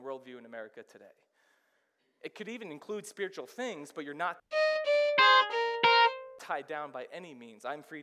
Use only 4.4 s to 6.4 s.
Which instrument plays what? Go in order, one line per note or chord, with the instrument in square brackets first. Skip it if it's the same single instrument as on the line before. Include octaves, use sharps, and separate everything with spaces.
[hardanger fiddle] D#5
D5
[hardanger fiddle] G#4 [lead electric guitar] C5
[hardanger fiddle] A#4
[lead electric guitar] A#4 [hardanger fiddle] C5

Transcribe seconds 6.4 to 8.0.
tied down by any means. I'm free